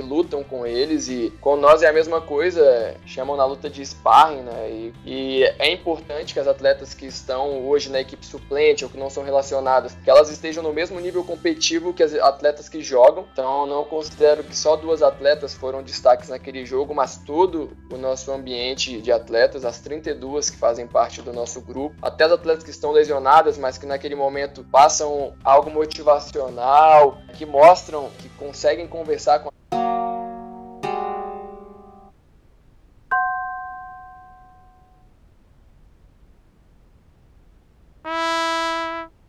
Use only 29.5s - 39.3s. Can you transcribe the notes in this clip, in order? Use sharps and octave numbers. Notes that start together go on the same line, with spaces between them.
F#3 A#3
G3 G#3 F#4
F#5 C6 G6
E4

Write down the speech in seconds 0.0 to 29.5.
lutam com eles e com nós é a mesma coisa, chamam na luta de sparring, né, e, e é importante que as atletas que estão hoje na equipe suplente ou que não são relacionadas, que elas estejam no mesmo nível competitivo que as atletas que jogam. Então, não considero que só duas atletas foram destaques naquele jogo, mas todo o nosso ambiente de atletas, as 32 que fazem parte do nosso grupo, até as atletas que estão lesionadas, mas que naquele momento passam algo motivacional, que mostram que conseguem conversar com